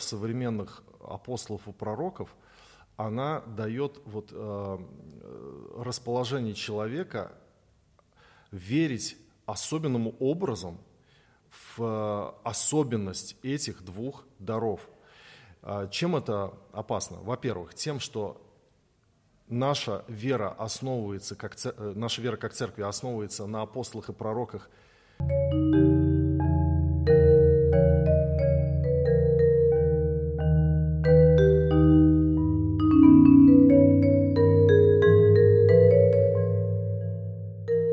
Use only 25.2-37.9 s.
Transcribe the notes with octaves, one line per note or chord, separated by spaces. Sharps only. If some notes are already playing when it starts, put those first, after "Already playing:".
Already playing: E2 C#3 E3
C#5
D#4
E2 C#3 E3 G4
E2 C#3 E3
D#2 C#3 E3 A#4
D#2 C#3 E3 C#5
D#5
D#2 C#3 E3 C#5
B4
D#2 C#3 E3 A#4
A#4
D#2 D#3
D#2 D#3
D#2 D#3 B4
G4
D#2 D#3 D#4
G2 D#3
D#4
C#4
G2 D#3 B3
C#4
B4
G2 D#3 C#5
C#5
G2 D#3 A#4
G#4
G#2 E3 G#4
A#4
G#2 E3 B4
C#5
C#5
G#2 E3
G#2 E3
E3 A#4